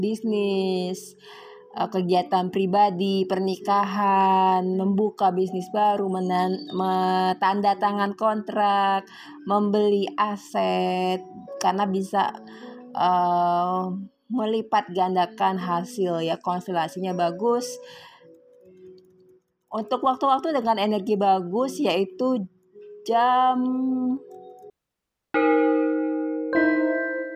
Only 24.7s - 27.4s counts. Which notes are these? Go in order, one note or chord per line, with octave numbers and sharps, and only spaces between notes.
D#4 A#4 C5
D#4 E4 C5 G6 B6